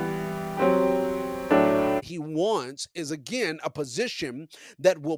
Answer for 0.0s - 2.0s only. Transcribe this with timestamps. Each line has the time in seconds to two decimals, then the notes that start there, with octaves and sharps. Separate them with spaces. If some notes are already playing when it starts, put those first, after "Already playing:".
Already playing: E3 G3 B3
0.57 F#3 C4 G4
1.51 A2 F#3 A3 D4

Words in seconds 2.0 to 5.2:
he wants is again a position that will